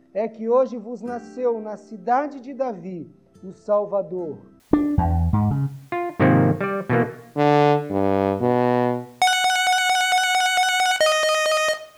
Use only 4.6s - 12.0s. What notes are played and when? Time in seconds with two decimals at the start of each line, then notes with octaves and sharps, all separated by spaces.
4.73 D4
4.98 E2
5.33 G#2
5.51 C#3
5.92 F4
6.20 G#2 C3 D#3 F3 A#3 C4
6.61 G3 D5
6.90 B2 E3 A#3
7.36 D3
7.90 G2
8.41 B2
9.22 F#5
11.01 D#5